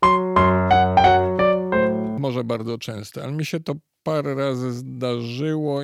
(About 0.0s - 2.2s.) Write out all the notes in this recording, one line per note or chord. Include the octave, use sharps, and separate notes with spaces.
F#3 C6
F#2 C6
F#2 F#5
G5
F#3 F#5
F#3 D5
A2 C5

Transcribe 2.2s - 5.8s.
może bardzo częste, ale mi się to parę razy zdarzyło